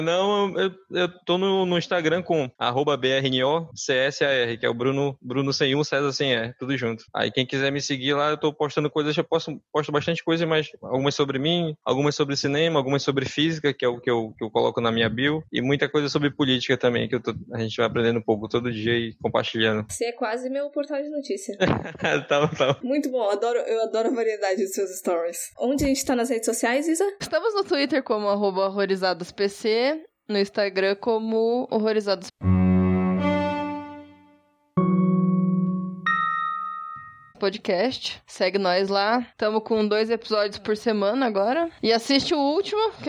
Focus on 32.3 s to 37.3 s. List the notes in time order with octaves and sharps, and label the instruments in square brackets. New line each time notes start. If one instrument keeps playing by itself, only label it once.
[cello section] F#2
D4
[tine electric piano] E3 F#3 C#6
D#6 E6 A#6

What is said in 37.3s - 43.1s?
Podcast. Segue nós lá. Tamo com dois episódios por semana agora. E assiste o último que